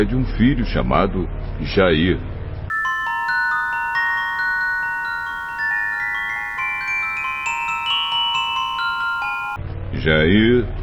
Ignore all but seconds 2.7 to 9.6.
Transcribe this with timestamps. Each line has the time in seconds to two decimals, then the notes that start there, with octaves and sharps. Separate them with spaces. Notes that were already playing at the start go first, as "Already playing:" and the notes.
Already playing: E6 A6
2.85 C6
3.07 A#5
3.28 F#6
3.51 D#6
3.73 A#5
3.95 C#6 A#6
4.17 C#6
4.39 F#6
4.61 F#6
4.83 A#5
5.05 F6
5.26 C#6
5.49 A#5
5.59 A6
5.71 G#5 A#6
5.92 F6
6.00 B6
6.15 C#6
6.29 C7
6.36 G#5
6.58 C6 D7
6.81 G6
6.88 D7
7.03 E6
7.17 D#7
7.24 C6
7.46 A#5 E7
7.68 E6 E7
7.86 F#7
7.90 C#6 F7
8.12 A#5 F#7
8.34 C6 E7
8.56 C6
8.79 F6
9.00 F6
9.22 G#5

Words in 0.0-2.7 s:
de um filho chamado Jair.